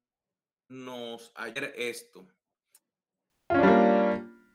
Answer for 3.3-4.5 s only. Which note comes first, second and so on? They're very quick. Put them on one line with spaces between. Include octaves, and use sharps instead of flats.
F4 C#4 D4 G3 A#3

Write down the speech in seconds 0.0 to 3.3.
nos ayer esto